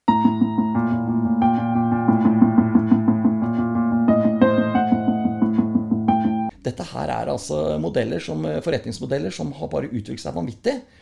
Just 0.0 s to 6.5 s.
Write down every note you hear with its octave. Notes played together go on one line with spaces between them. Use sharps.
A2 A#5
A2
A2
A2
A#2
A#2
A#2
A#2
A#2 G5
A#2
A#2
A#2
A2
A2
A2
A2
A2
A2
A2
A2
A#2
A#2
A#2
A#2
A2 D#5
A2
A2 C5
A2
A2 F#5
A2
A2
A2
A2
A2
A2
A2
A2 G5
A2